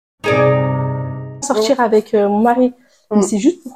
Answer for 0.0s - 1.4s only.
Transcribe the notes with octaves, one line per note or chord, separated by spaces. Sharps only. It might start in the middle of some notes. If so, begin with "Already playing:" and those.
G2 C3 D#4 G#4 D5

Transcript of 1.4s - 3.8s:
sortir avec euh, mon mari. Mais c'est juste pour